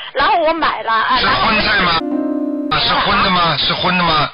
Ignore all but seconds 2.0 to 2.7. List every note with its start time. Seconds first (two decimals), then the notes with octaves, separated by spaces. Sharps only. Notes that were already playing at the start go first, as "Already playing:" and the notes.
Already playing: C4 D4 D#4 F4
2.11 C4 D#4